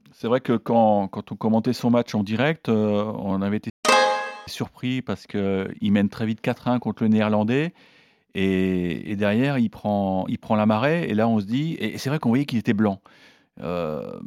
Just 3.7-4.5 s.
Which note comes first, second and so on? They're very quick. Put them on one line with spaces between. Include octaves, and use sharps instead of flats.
D#5 C5 G#5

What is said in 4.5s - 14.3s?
surpris parce qu'il mène très vite 4-1 contre le Néerlandais. Et, et derrière, il prend, il prend la marée. Et là, on se dit. Et c'est vrai qu'on voyait qu'il était blanc. Euh,